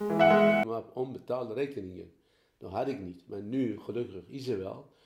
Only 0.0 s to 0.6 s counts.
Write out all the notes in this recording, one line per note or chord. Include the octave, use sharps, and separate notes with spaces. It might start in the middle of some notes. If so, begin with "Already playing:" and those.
Already playing: G#3
E3
E5 F#5
G#3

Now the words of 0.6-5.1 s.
map onbetaalde rekeningen. Dat had ik niet, maar nu gelukkig is er wel.